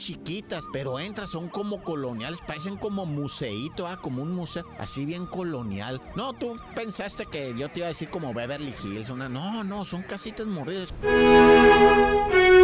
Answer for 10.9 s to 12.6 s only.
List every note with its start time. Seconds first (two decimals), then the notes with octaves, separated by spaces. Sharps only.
11.05 E3 B3 G#4
12.30 F#4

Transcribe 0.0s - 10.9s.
chiquitas, pero entras, son como coloniales, parecen como museíto, ¿ah? Como un museo, así bien colonial. No, tú pensaste que yo te iba a decir como Beverly Hills. No, no, son casitas morritas,